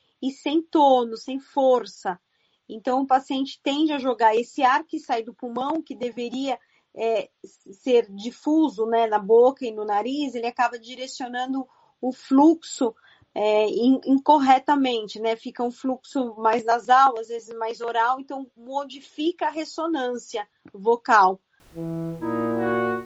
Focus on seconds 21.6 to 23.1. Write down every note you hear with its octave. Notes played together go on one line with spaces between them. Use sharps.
E3
A#2 D#4 E4
F#4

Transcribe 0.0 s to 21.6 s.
e sem tono, sem força. Então, o paciente tende a jogar esse ar que sai do pulmão, que deveria é, ser difuso né, na boca e no nariz, ele acaba direcionando o fluxo é, incorretamente, né? Fica um fluxo mais nasal, às vezes mais oral, então modifica a ressonância vocal,